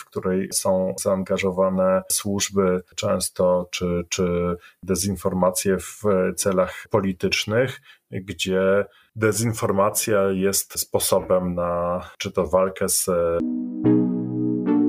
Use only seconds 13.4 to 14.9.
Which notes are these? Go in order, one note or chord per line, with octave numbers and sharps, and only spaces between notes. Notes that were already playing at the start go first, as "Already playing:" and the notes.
Already playing: G3 B3 D#4
B2 F#3 B3 D#4 G#4
G3 A#3 D4 F#4 A4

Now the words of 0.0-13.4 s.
której są zaangażowane służby często, czy, czy dezinformacje w celach politycznych, gdzie dezinformacja jest sposobem na czy to walkę z e,